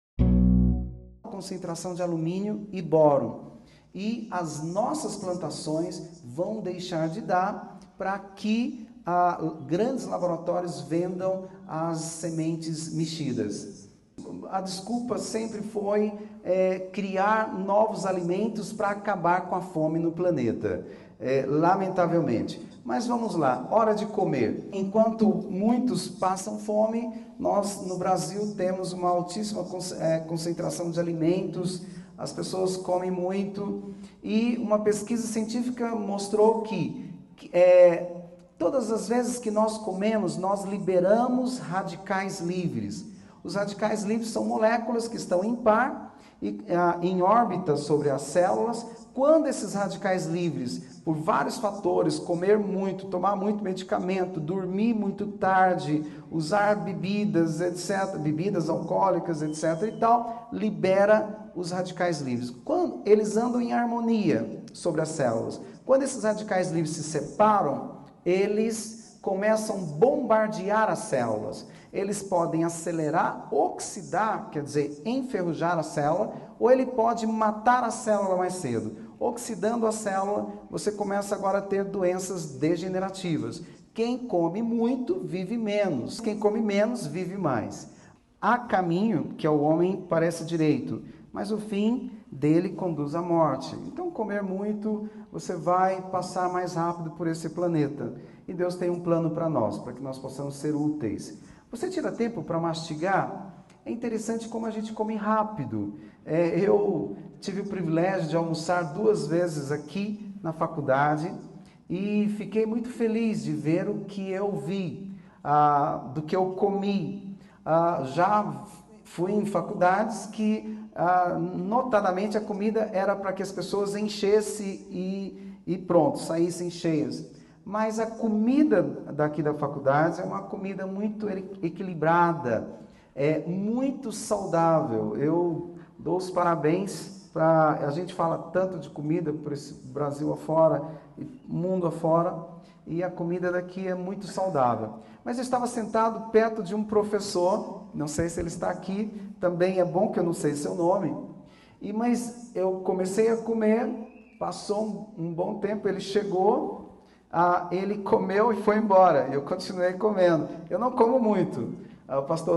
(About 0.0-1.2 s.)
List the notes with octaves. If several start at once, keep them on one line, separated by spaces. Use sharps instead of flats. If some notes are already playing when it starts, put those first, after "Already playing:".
B1 B2 F#3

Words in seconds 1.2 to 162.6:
concentração de alumínio e boro. E as nossas plantações vão deixar de dar para que ah, grandes laboratórios vendam as sementes mexidas a desculpa sempre foi é, criar novos alimentos para acabar com a fome no planeta, é, lamentavelmente. Mas vamos lá, hora de comer. Enquanto muitos passam fome, nós no Brasil temos uma altíssima é, concentração de alimentos, as pessoas comem muito, e uma pesquisa científica mostrou que, é, todas as vezes que nós comemos, nós liberamos radicais livres. Os radicais livres são moléculas que estão em par e ah, em órbita sobre as células. Quando esses radicais livres, por vários fatores, comer muito, tomar muito medicamento, dormir muito tarde, usar bebidas, etc., bebidas alcoólicas, etc. e tal, libera os radicais livres. Quando eles andam em harmonia sobre as células. Quando esses radicais livres se separam, eles começam a bombardear as células eles podem acelerar, oxidar, quer dizer, enferrujar a célula, ou ele pode matar a célula mais cedo. Oxidando a célula, você começa agora a ter doenças degenerativas. Quem come muito vive menos, quem come menos vive mais. Há caminho que ao homem parece direito, mas o fim dele conduz à morte. Então, comer muito, você vai passar mais rápido por esse planeta. E Deus tem um plano para nós, para que nós possamos ser úteis. Você tira tempo para mastigar? É interessante como a gente come rápido. É, eu tive o privilégio de almoçar duas vezes aqui na faculdade e fiquei muito feliz de ver o que eu vi, ah, do que eu comi. Ah, já fui em faculdades que, ah, notadamente, a comida era para que as pessoas enchessem e, e pronto, saíssem cheias. Mas a comida daqui da faculdade é uma comida muito equilibrada, é muito saudável. Eu dou os parabéns para. A gente fala tanto de comida por esse Brasil afora, mundo afora, e a comida daqui é muito saudável. Mas eu estava sentado perto de um professor, não sei se ele está aqui, também é bom que eu não sei seu nome. E mas eu comecei a comer, passou um, um bom tempo, ele chegou ah, ele comeu e foi embora. Eu continuei comendo. Eu não como muito. Ah, o pastor